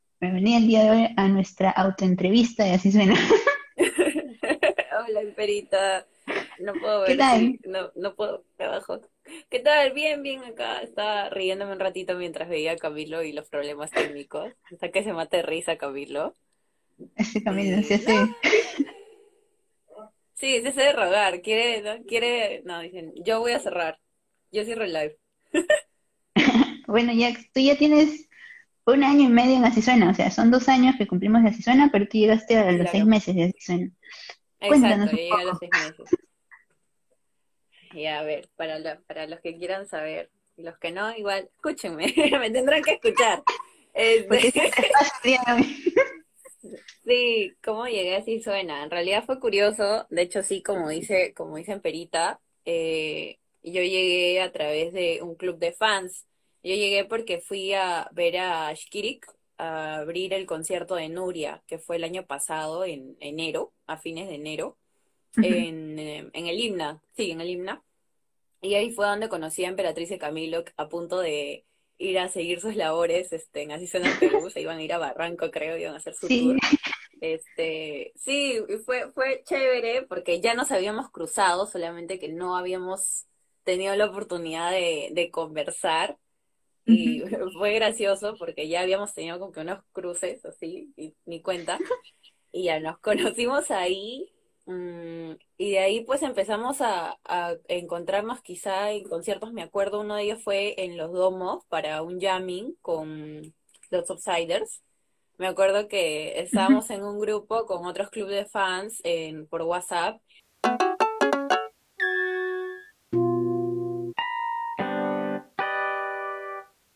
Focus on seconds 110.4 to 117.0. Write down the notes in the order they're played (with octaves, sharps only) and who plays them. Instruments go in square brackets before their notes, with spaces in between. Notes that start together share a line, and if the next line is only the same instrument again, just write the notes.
[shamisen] A3 B3
E4 F#4 G4
A4 A5
C#4 G#4
C#4
A4 C#5 F#5
[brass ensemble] F#4 [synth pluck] G#6 A6
[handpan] B2 F4
[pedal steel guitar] A#5 B5
D3 G3 B3 C4 D4
G4 B4 D5 D#5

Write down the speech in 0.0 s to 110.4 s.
Bienvenida el día de hoy a nuestra autoentrevista y así suena. Hola, Perita. No puedo ver. ¿Qué tal? no, no puedo, trabajo. ¿Qué tal? Bien, bien acá. Estaba riéndome un ratito mientras veía a Camilo y los problemas técnicos. Hasta que se mate de risa Camilo. Ese Camilo, sí, sí. Sí, se hace de rogar. Quiere, no, quiere, no, dicen, yo voy a cerrar. Yo cierro el live. bueno, ya, tú ya tienes un año y medio en Así Suena. O sea, son dos años que cumplimos de Así Suena, pero tú llegaste a los seis meses de Así Suena. Exacto, llegué a los seis meses. Y a ver, para, para los que quieran saber, y los que no, igual, escúchenme, me tendrán que escuchar. Este, sí, cómo llegué así suena. En realidad fue curioso, de hecho sí, como dice, como dice Perita, eh, yo llegué a través de un club de fans. Yo llegué porque fui a ver a Shkirik a abrir el concierto de Nuria, que fue el año pasado, en enero, a fines de enero en, en el himna, sí, en el himna. Y ahí fue donde conocí a Emperatriz y Camilo a punto de ir a seguir sus labores, este, en así suena Perú, se iban a ir a Barranco, creo, iban a hacer su tour. Este, sí, fue, fue chévere porque ya nos habíamos cruzado, solamente que no habíamos tenido la oportunidad de, de conversar. Y fue gracioso porque ya habíamos tenido como que unos cruces así, y ni cuenta. Y ya nos conocimos ahí. Mm, y de ahí pues empezamos a, a encontrarnos quizá en conciertos. Me acuerdo, uno de ellos fue en Los Domos para un jamming con los Outsiders. Me acuerdo que estábamos en un grupo con otros clubes de fans en, por WhatsApp